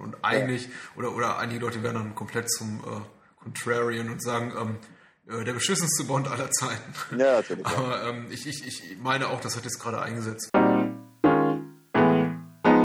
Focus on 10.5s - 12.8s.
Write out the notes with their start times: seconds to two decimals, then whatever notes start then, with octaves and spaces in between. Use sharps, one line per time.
10.54 A#2 G3 C4 D#4 F#4
11.24 D#3 G#3 C#4 F4
11.94 A2 E3 G#3 B3
12.64 F3 G#3 B3 D#4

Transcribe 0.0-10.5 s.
Und eigentlich oder oder einige Leute werden dann komplett zum äh, Contrarian und sagen, ähm, äh, der beschissenste Bond aller Zeiten. Ja, natürlich. Aber ähm, ich, ich, ich meine auch, das hat jetzt gerade eingesetzt.